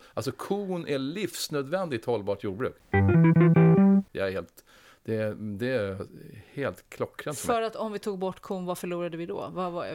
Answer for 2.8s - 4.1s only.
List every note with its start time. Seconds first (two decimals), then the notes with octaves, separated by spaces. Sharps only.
2.94 G2 G4
3.09 F4
3.14 E3
3.24 E4
3.36 E3 F4
3.56 E3 G4
3.77 G3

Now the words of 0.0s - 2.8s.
Alltså kon är livsnödvändigt hållbart jordbruk.